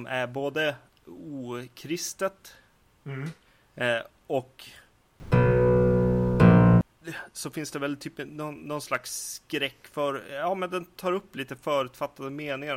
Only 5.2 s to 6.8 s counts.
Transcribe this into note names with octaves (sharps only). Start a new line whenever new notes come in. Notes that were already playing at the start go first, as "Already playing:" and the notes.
B1 B2
A#1 A#2